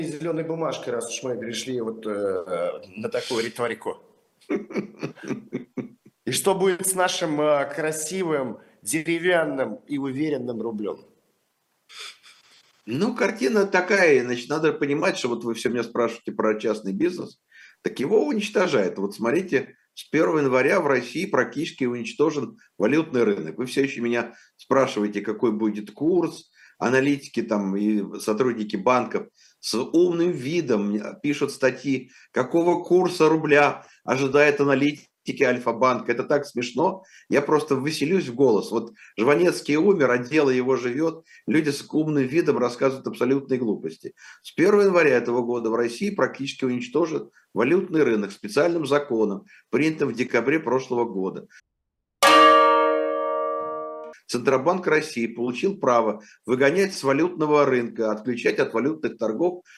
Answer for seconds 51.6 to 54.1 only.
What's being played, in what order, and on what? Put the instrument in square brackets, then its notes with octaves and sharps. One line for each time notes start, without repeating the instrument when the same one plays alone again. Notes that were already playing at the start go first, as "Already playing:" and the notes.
[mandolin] A#3 D#4 [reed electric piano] C#5 G#6